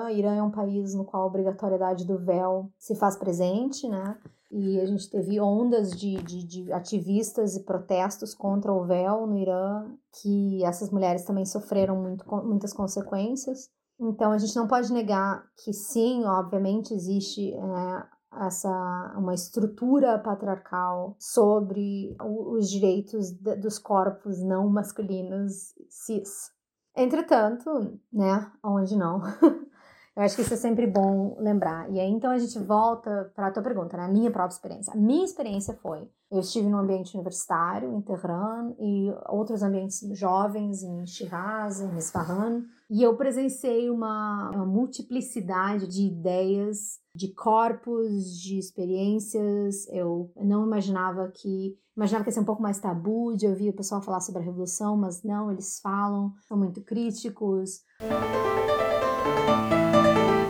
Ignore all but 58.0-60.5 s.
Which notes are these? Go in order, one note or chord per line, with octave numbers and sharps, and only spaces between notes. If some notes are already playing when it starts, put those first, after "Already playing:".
Already playing: A3 C4 E5
A2 D5
A4
A3 C5
G4
C4 A4
D5
C4 E5
D5
C4 C5
C5
D3 A4
A4
A2 D5
E3 E5
A2 D5
D5
G3 A4
G4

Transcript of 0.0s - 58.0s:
O Irã é um país no qual a obrigatoriedade do véu se faz presente, né? E a gente teve ondas de, de, de, ativistas e protestos contra o véu no Irã, que essas mulheres também sofreram muito, muitas consequências. Então a gente não pode negar que sim, obviamente existe é, essa uma estrutura patriarcal sobre os direitos de, dos corpos não masculinos cis. Entretanto, né, onde não? Eu acho que isso é sempre bom lembrar. E aí, então, a gente volta para a tua pergunta, né? A minha própria experiência. A minha experiência foi: eu estive no ambiente universitário, em Tehran, e outros ambientes jovens, em Shiraz, em Isfahan, e eu presenciei uma, uma multiplicidade de ideias, de corpos, de experiências. Eu não imaginava que imaginava que ia ser um pouco mais tabu de ouvir o pessoal falar sobre a revolução, mas não, eles falam, são muito críticos.